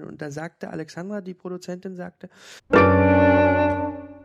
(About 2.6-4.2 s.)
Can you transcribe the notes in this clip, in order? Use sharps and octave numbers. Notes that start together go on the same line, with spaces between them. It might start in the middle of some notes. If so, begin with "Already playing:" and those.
F#2 C#4 D4 G#4 B4 A6 D7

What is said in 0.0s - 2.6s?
Und da sagte Alexandra, die Produzentin sagte,